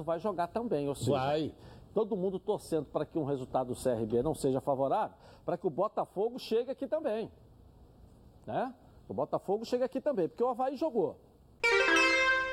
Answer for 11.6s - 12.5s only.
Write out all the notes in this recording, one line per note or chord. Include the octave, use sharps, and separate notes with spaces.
A#4
G4
C5
E4
C5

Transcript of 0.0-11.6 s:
vai jogar também. Ou seja, Vai. todo mundo torcendo para que um resultado do CRB não seja favorável, para que o Botafogo chegue aqui também. Né? O Botafogo chega aqui também, porque o Havaí jogou.